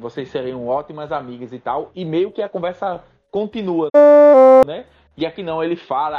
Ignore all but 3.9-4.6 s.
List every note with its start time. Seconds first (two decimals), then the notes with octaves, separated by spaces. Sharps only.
3.94 D4
4.34 C4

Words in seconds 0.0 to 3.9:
vocês seriam ótimas amigas e tal, e meio que a conversa continua,